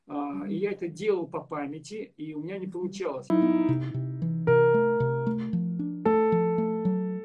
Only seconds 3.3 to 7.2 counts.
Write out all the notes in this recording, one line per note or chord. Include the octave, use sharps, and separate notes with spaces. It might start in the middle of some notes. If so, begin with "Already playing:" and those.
Already playing: F#3 D#4 E4
B3
C3
C3
E3
C3 A#4
A3
C3
A3
F3
D4
A3 A4
F3
A3
F#3